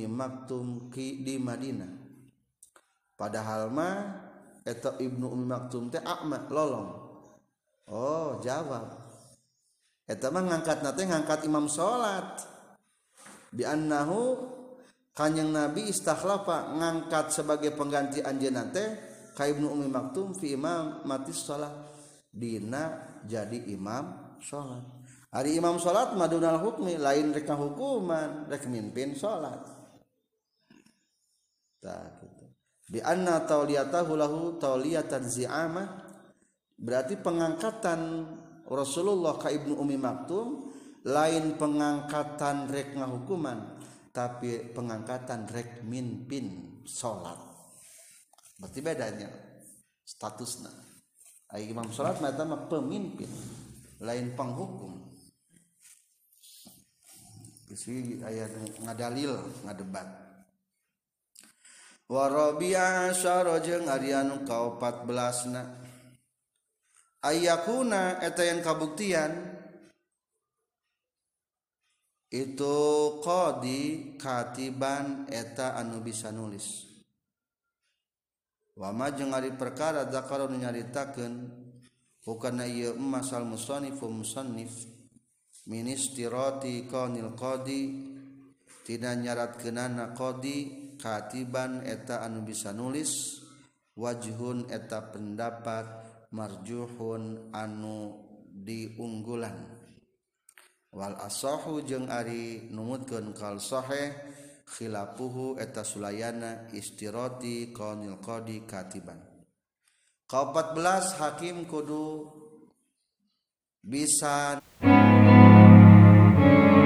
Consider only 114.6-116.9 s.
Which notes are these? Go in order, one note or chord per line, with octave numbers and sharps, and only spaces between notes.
G#2 F3 B3 C#4
B3
F#2 D3 G#3 C#4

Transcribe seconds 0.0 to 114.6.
maktum ki di Madinah. Padahal mah eta ibnu ummi maktum teh akma lolong. Oh jawab. Eta mah ngangkat nate ngangkat imam salat bi annahu kanyang nabi istakhlafa ngangkat sebagai pengganti anjeunna teh ka ibnu ummi maktum fi imam mati salat dina jadi imam salat hari imam salat madunal hukmi lain reka hukuman rek mimpin salat tak gitu. Bi anna tauliyatahu lahu tauliyatan zi'amah. Berarti pengangkatan Rasulullah ka Ibnu Umi Maktum lain pengangkatan rek ngahukuman tapi pengangkatan rek mimpin salat berarti bedanya statusnya. Ayo imam sholat mata pemimpin. Lain penghukum. Isi ayat ngadalil ngadebat. Warabi'a asyara jeung ari anu ka 14 na Ayakuna eta yang kabuktian. Itu qadi katiban eta anu bisa nulis. wama jeung ari perkara zakaro nyaritakeun hukana ieu masal musannif musannif min istirati qanil qadi tina nyaratkeunana qadi katiban eta anu bisa nulis wajhun eta pendapat marjuhun anu diunggulan. Wal asahu jeung ari numutkeun kal sahih khilafuhu eta sulayana istiroti qanil qadi katiban. Ka 14 hakim kudu bisa